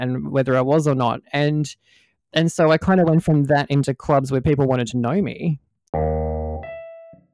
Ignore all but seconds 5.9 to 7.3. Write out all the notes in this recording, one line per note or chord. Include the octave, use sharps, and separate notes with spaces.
D#2
E5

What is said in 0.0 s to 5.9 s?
and whether I was or not. And and so I kind of went from that into clubs where people wanted to know me.